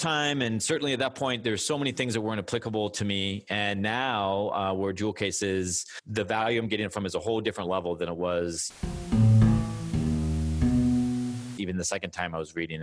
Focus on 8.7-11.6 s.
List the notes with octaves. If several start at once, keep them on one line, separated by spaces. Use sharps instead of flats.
F3
A2
E3
D#2
B2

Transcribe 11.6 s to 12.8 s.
even the second time i was reading